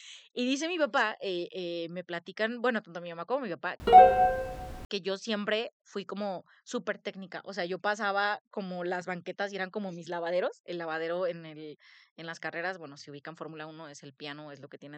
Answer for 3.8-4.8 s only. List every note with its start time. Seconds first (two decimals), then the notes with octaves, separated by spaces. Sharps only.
3.87 A#4
3.92 F#5
3.98 C5